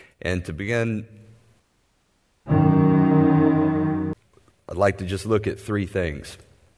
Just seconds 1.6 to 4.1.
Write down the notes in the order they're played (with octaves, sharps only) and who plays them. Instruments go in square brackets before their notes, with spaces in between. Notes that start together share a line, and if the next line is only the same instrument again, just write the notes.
[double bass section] F#2 D#3